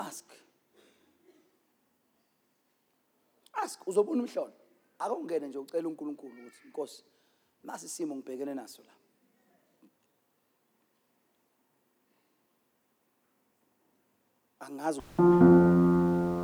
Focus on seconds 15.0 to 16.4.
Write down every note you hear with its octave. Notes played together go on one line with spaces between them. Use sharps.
F3
F2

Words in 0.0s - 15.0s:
ask. Ask uzobona umhlolo. Akungene nje ucela uNkulunkulu ukuthi Nkosi nasi isimo ngibhekene naso la. Angazi